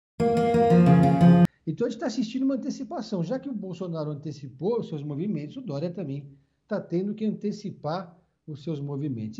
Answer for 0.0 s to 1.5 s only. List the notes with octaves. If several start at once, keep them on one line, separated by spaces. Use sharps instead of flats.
A#3
A#3
A#3
F3
C#3
C#3
F3